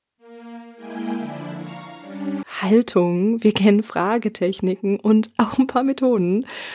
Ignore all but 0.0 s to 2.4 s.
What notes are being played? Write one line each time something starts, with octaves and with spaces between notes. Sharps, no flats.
A#3
G#3 A#3 E4 G#4 G5 G#5
D3 F3 D4 E4
F5 A#5 C#6
G3 C#4 D4